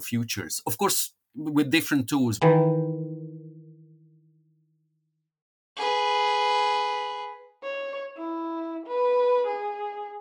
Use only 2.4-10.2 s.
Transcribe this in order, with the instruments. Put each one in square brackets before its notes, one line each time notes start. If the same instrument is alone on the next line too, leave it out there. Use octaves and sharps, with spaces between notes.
[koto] D#3 E3
[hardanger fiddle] G#4 B4
[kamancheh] C#5
E4
B4
G#4